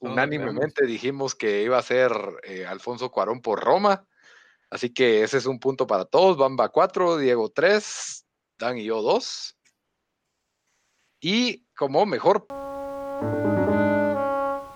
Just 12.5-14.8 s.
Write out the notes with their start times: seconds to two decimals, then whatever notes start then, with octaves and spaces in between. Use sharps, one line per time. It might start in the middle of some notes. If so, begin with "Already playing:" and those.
Already playing: C#4
13.21 A2 A3 D4
13.33 A2 A3
13.44 G#2 G#3
13.56 F#2 F#3
13.67 G#2 G#3 D4
14.14 C#4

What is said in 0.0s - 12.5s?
unánimemente dijimos que iba a ser eh, Alfonso Cuarón por Roma. Así que ese es un punto para todos. Bamba cuatro, Diego tres, Dan y yo dos. Y como mejor